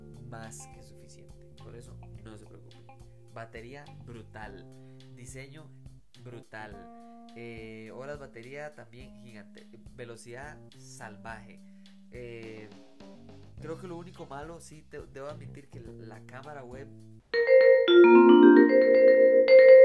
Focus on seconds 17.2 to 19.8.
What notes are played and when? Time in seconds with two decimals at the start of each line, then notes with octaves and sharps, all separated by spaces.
17.34 A#4
17.47 C5
17.61 A#4
17.88 F4
18.04 A#3
18.15 C4
18.29 D4
18.43 G4
18.57 A#4
18.69 C5
18.82 A#4
18.95 C5
19.08 A#4
19.48 C5
19.59 A#4
19.69 C5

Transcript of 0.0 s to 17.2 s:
más que suficiente. Por eso no se preocupe. Batería brutal. Diseño brutal. Eh, horas batería también gigante. Velocidad salvaje. Eh, creo que lo único malo, sí, debo admitir que la cámara web